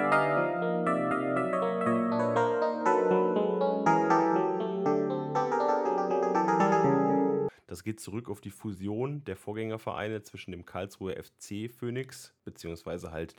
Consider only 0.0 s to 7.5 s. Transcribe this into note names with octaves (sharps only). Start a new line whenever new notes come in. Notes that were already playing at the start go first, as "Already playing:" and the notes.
Already playing: D3 G3 B3 D5 E5 F5 G#5
D#4 D#5 F5
F3
A#3
C3 D5 E5
C3 D#5 F5
F#3 D5 E5
C#5 D#5
A#3
E5
A#2 C#5 D#5
D4
B4 C#5
A#3 A#4 C5
D#4
F#3 A4 B4
F#3
G#3
C#4
E3 G#4 A#4
E3 G4 A4
F#3
A3
D3 G4 A4
C4
B3 G4 A4
G#4 A#4
D4
G4 A4
F#3 G#4
G4
F#3 G#4
G#4
E3 G4 A4
G#4 A#4
G3 G4 A4
G#4
C#3
C#3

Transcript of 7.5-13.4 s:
Das geht zurück auf die Fusion der Vorgängervereine zwischen dem Karlsruher FC Phoenix, beziehungsweise halt